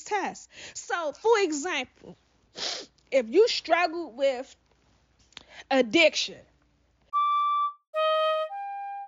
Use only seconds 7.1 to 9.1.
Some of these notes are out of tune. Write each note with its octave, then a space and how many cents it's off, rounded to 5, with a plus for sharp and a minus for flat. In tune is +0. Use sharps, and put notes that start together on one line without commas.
D6 -10
D#5 +15
G5 +35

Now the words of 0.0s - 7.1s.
tests. So, for example, if you struggle with addiction,